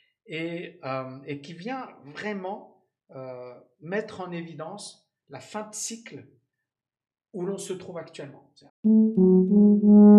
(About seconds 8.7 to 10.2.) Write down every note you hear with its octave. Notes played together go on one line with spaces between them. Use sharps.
A3
F#3
G#3
G#3